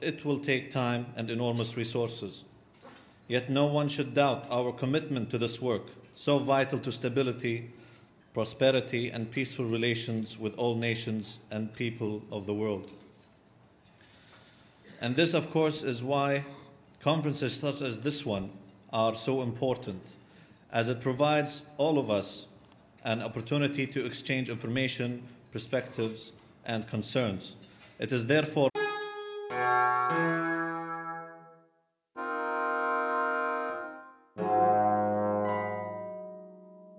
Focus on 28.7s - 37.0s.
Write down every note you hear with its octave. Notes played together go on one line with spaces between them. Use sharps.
G#4
B2
E3
C4 D#4 F4 A#4
G#2 F#3 G#3 F4
D#4 B5